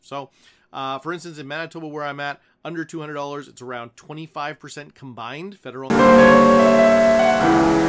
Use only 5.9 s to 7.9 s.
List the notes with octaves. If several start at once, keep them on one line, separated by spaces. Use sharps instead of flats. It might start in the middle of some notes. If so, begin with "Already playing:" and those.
Already playing: D#2 D3 G3 A#3
C5
C#5
E5
E5
F#5
C#2 C#3 E3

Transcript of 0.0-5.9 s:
So uh, for instance in manitoba where i'm at under $200 it's around 25% combined federal